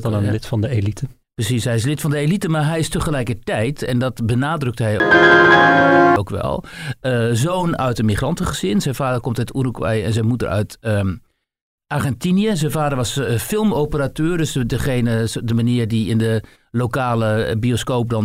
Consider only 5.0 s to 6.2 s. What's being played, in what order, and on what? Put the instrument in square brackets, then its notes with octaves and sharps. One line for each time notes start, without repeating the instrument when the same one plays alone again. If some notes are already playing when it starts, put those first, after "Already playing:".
Already playing: [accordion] G#3 [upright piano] G#6
[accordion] F4 [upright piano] G6
[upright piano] G#6
G6
G6
[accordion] C#4 [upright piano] G#6
[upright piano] G6
[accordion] F4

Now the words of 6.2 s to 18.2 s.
ook wel, uh, zoon uit een migrantengezin. Zijn vader komt uit Uruguay en zijn moeder uit um, Argentinië. Zijn vader was uh, filmoperateur, dus degene, de meneer die in de lokale bioscoop dan